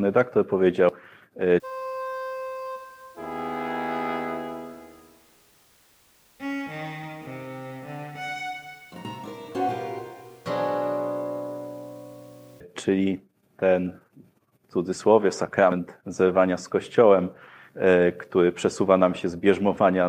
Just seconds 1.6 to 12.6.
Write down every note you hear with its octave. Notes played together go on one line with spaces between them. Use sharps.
C5
D#2 B3 E4 G#4
C#4
D#3
C3
D3
F#5
F2 A#5
C3 E5 A#5
D4 E4 A#4
B3 C#4 F4 F#4 C5
B2 F4 G4 A#4
B2 F#3 C4 D4 G#4